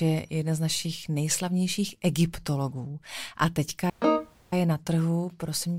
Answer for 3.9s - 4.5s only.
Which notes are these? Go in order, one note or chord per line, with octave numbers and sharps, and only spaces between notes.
A#3 D#4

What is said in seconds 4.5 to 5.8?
je na trhu, prosím